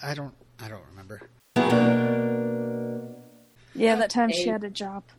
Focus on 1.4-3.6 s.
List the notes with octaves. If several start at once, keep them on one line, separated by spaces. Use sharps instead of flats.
E3 F#3 B3 E4 G4 G#4
B2 A#3 D4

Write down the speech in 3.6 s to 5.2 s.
Yeah, that time she had a job